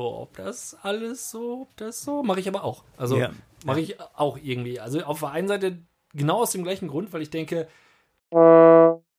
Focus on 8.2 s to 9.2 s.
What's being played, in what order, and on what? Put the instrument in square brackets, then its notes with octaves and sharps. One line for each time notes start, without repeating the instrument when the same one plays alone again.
[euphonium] E3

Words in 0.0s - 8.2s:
Ob das alles so, ob das so, mache ich aber auch. Also Ja. mache ich auch irgendwie. Also auf der einen Seite genau aus dem gleichen Grund, weil ich denke,